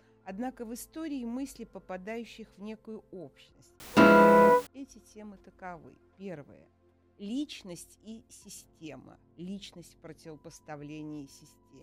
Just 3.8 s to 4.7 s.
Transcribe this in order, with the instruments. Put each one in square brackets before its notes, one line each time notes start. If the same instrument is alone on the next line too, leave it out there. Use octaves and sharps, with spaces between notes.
[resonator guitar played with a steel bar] G2 F3 E4 [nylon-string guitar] G#3 C#4 [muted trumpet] B4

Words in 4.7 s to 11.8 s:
Эти темы таковы. Первое– личность и система. Личность в противопоставлении системе.